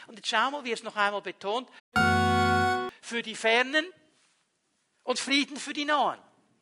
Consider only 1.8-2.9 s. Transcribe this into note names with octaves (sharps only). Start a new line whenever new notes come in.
F#2 E3 A3 B3 F#4 F#5 F6